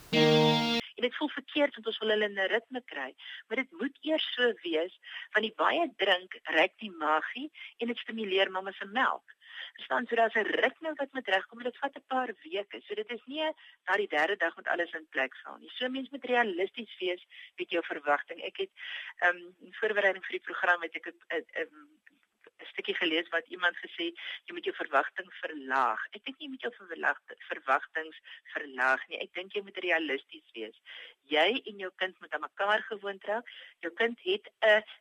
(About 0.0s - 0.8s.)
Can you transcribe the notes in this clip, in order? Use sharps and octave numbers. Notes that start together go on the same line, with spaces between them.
D#3 A#3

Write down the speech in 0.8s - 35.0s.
En dit voel verkeerd want ons wil hulle in 'n ritme kry. Maar dit moet eers so wees want die baie drink rek die magie en dit stimuleer mamma se melk. Verstaan, so daar's 'n ritme wat moet regkom, dit vat 'n paar weke. So dit is nie na die derde dag met alles in plek val nie. So mens moet realisties wees met jou verwagting. Ek het ehm um, in voorbereiding vir die program het ek 'n 'n 'n stukkie gelees wat iemand gesê jy moet jou verwagting verlaag. Ek dink jy moet jou verwagtings verlaag nie. Ek dink jy moet realisties wees. Jy en jou kind moet aan mekaar gewoond raak. Jou kind het 'n